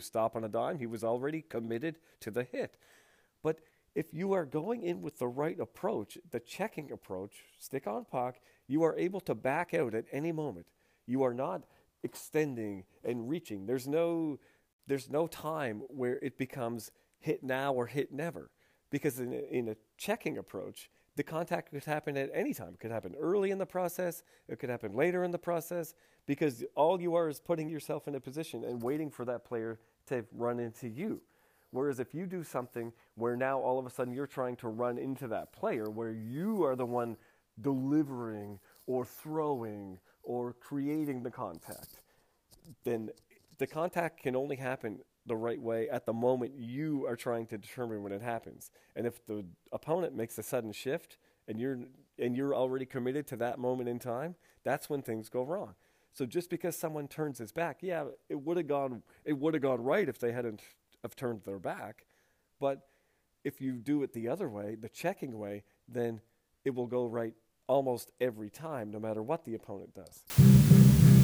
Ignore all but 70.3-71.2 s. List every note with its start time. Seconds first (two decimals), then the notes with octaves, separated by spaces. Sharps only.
70.38 C3 E3 G3
70.53 D2
70.70 C3 E3 G3
70.86 D2
71.02 C3 E3 G3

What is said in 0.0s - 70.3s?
Stop on a dime? He was already committed to the hit. But if you are going in with the right approach, the checking approach, stick on puck, you are able to back out at any moment. You are not extending and reaching. There's no there's no time where it becomes hit now or hit never. Because in a, in a checking approach, the contact could happen at any time. It could happen early in the process, it could happen later in the process, because all you are is putting yourself in a position and waiting for that player to run into you. Whereas if you do something where now all of a sudden you're trying to run into that player, where you are the one delivering or throwing or creating the contact, then the contact can only happen the right way at the moment you are trying to determine when it happens. And if the opponent makes a sudden shift and you're and you're already committed to that moment in time, that's when things go wrong. So just because someone turns his back, yeah, it would have gone it would have gone right if they hadn't have turned their back. But if you do it the other way, the checking way, then it will go right almost every time, no matter what the opponent does.